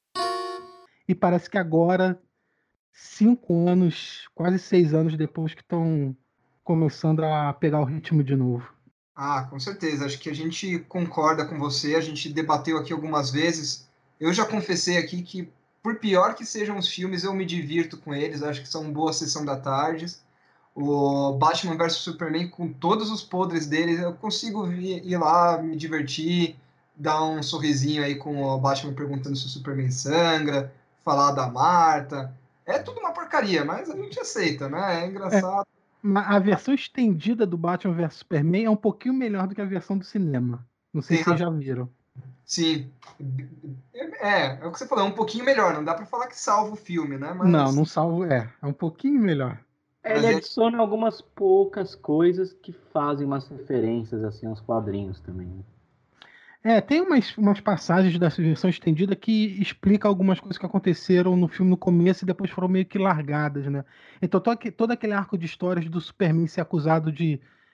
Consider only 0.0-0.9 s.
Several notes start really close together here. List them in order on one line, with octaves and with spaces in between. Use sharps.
F#4 F4 A#4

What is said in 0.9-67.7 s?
e parece que agora, cinco anos, quase seis anos depois que estão começando a pegar o ritmo de novo. Ah, com certeza. Acho que a gente concorda com você. A gente debateu aqui algumas vezes. Eu já confessei aqui que, por pior que sejam os filmes, eu me divirto com eles. Acho que são boa sessão da tarde. O Batman vs Superman, com todos os podres deles, eu consigo ir lá, me divertir, dar um sorrisinho aí com o Batman perguntando se o Superman sangra, falar da Marta. É tudo uma porcaria, mas a gente aceita, né? É engraçado. É, a versão estendida do Batman vs Superman é um pouquinho melhor do que a versão do cinema. Não sei Sim. se vocês já viram. Sim. É, é o que você falou, é um pouquinho melhor. Não dá para falar que salva o filme, né? Mas... Não, não salva. É, é um pouquinho melhor. Ele adiciona algumas poucas coisas que fazem umas referências assim aos quadrinhos também. É, tem umas, umas passagens dessa versão estendida que explica algumas coisas que aconteceram no filme no começo e depois foram meio que largadas, né? Então todo, aquele arco de histórias do Superman ser acusado de